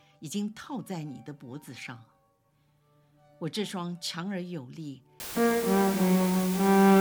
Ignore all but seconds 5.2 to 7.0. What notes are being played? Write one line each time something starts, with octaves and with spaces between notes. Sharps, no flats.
A#3
G3
F#3
G3